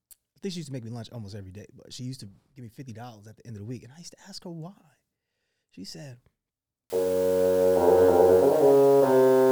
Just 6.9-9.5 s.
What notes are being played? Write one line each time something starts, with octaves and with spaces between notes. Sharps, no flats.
F#2
F2
F#2
F#2
F2
F#2
F#2
C#3
D#3
C#3
C3